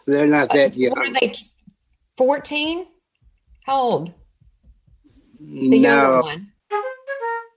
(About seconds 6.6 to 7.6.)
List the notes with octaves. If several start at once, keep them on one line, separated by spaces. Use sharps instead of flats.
G#4
C5
C#5
A#4